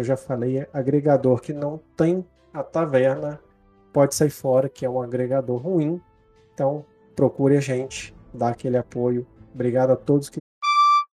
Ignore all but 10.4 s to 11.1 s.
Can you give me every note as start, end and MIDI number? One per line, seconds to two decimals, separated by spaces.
10.63 10.99 86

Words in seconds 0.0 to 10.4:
já falei, agregador que não tem a taverna pode sair fora, que é um agregador ruim. Então procure a gente, dá aquele apoio Obrigado a todos que